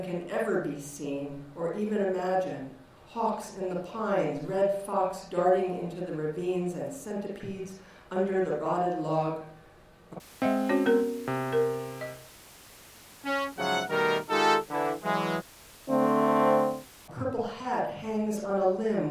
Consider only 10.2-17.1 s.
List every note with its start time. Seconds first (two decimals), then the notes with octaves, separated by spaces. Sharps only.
10.42 G#3 C4 D#5 E5 F#5
10.69 C#4 F#4 C#5
10.86 B3 A#4 A#5
11.27 C3
11.53 A#4
12.01 D#5
13.25 C#4
13.58 G#2 C#3 F3 F#3 E5 F#5
13.90 B2 D#3 G3 A3 A#4
14.30 D#3 G#3 D#4 F4 G4 A4
14.70 D3 E3 E4
15.04 E3 F#3 G#3
15.88 D3 A3 C4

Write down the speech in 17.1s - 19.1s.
purple hat hangs on a limb